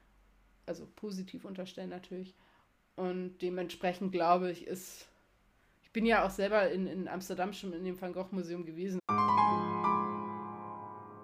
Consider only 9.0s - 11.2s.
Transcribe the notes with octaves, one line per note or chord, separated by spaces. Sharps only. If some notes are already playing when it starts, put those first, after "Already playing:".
G#2 D6
C6
B5
G#5 C6
F3 G#3
G#2 B5 D6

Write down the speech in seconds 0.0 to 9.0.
Also positiv unterstellen natürlich. Und dementsprechend glaube ich, ist. Ich bin ja auch selber in, in Amsterdam schon in dem Van Gogh Museum gewesen